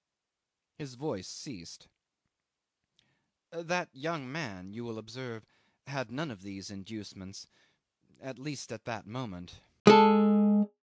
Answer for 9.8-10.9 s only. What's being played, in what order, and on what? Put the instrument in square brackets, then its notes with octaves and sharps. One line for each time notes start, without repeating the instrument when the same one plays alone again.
[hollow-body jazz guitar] G#3 A4